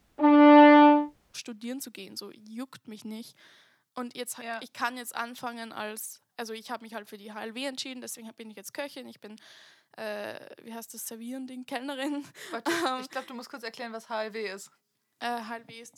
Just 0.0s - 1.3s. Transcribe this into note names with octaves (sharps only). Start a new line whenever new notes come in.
D4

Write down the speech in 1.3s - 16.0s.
studieren zu gehen. So juckt mich nicht. Und jetzt, Ja. ich kann jetzt anfangen als, also ich habe mich halt für die HLW entschieden, deswegen bin ich jetzt Köchin, ich bin, äh, wie heißt das, Servieren-Ding, Kellnerin. Warte, ich glaube, du musst kurz erklären, was HLW ist. Äh, HLW ist